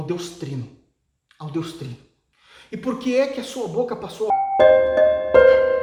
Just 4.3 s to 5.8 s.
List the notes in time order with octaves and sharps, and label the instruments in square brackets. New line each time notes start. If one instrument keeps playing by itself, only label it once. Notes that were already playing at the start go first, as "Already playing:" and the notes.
Already playing: [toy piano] G5
[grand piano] C5 [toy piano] D#5
[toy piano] D#5
[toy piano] B4 [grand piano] C5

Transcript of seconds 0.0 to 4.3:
Deus Trino, ao Deus Trino. E por que é que a sua boca passou